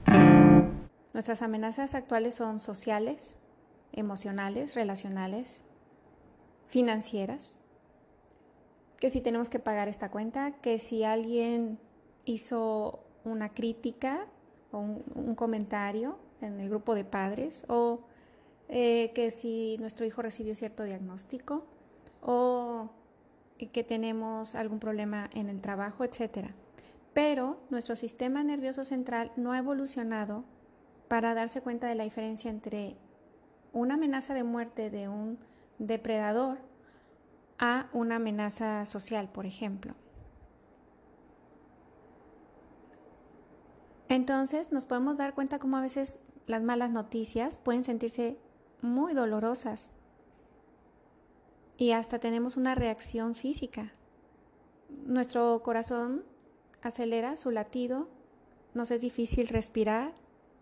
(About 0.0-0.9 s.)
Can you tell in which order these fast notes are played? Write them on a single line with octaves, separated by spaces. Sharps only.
F2 G#2 G3 D3 F3